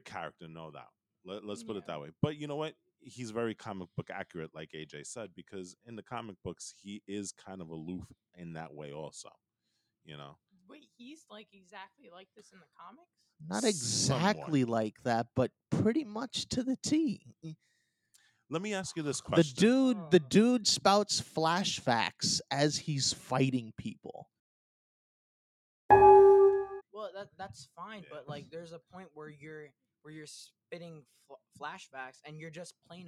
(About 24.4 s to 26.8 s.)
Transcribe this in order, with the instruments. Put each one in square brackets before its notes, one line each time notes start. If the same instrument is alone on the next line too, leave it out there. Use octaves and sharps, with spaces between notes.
[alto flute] G4 [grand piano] G#5